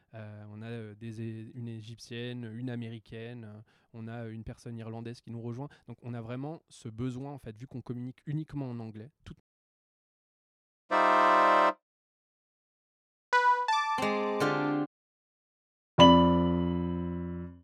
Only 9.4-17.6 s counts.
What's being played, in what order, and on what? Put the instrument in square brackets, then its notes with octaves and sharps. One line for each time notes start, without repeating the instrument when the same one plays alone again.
[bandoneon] G3 D#4 F4 C5 D5 E5
[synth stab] B4
A5 D6
[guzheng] G#3 C4
D3 F4 G4
[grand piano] F2 D5 B5 F#7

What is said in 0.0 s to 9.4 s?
Euh, on a euh, une égyptienne, une américaine, euh, on a une personne irlandaise qui nous rejoint. Donc on a vraiment ce besoin, en fait, vu qu'on communique uniquement en anglais, toutes